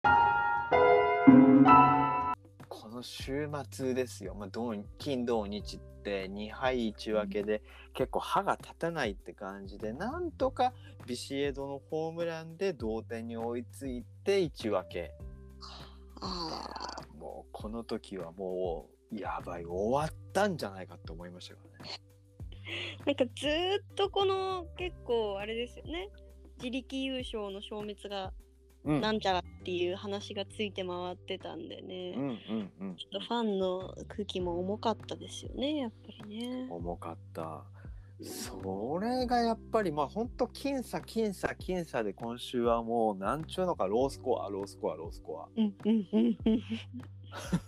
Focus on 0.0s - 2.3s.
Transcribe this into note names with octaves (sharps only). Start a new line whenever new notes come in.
G#5 A#5 F6
G#4 B4 F5
C#3 C4
F#5 A5 B5 E6 E7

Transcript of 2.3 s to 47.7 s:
この週末ですよ、まあ、土金土日って2敗1分けで 結構歯が立たないって感じでなんとか ビシエドのホームランで同点に追いついて1分け。あもうこの時はもうやばい終わったんじゃないかって思いましたからね。ーなんかずーっとこの結構あれですよね。自力優勝の消滅がうんなんちゃらっていう話がついて回ってたんでね。うんうんうんちょっとファンの空気も重かったですよね、やっぱりね。重かったそれがやっぱりまあほんと僅差僅差僅差で今週はもうなんちゅうのかロースコアロースコアロースコアうんうんうんうん。